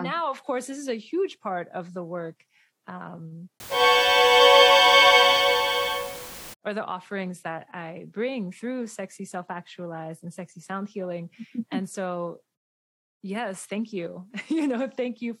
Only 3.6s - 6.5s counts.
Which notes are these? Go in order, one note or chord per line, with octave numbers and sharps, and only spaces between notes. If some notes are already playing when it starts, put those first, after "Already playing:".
B4 C#5 F#5 A5 C#6 G6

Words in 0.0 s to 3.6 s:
now, of course, this is a huge part of the work. Um,